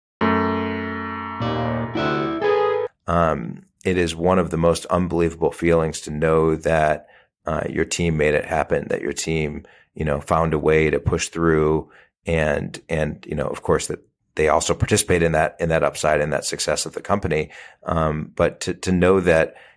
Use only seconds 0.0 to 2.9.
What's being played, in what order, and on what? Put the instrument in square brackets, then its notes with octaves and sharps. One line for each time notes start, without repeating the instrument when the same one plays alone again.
[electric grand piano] F#2 A3
[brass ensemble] D#2 [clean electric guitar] A#2 D5
[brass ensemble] D2 C3 F#5 [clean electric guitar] E4 D5 E5
[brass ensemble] G#4 [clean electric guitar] A4 B4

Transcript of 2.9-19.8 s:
um, it is one of the most unbelievable feelings to know that uh, your team made it happen, that your team, you know, found a way to push through, and and you know, of course, that they also participate in that in that upside and that success of the company. Um, but to to know that